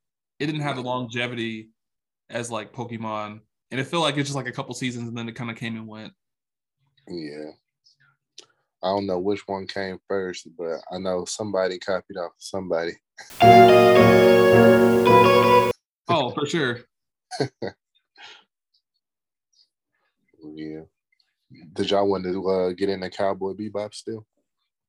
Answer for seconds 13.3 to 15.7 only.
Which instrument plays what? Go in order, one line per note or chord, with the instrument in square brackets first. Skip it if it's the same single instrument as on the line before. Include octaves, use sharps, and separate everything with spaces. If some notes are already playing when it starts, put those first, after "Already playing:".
[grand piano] A#2 F#3 A#3 [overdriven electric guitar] F5
[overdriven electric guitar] D#5
[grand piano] A#2 F#3 A#3 [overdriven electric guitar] C#5
[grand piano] A#2 F#3 A#3
[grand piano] A#2 F#3 A#3 [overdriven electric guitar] B4
[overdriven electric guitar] C#5
B4